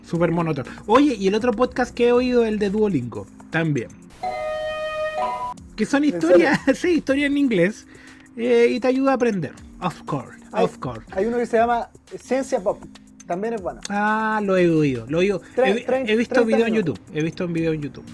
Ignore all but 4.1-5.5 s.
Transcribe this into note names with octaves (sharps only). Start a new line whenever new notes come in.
D#5 F#5
F#5 B5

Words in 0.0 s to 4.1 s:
Súper monótono. Oye, y el otro podcast que he oído, el de Duolingo, también.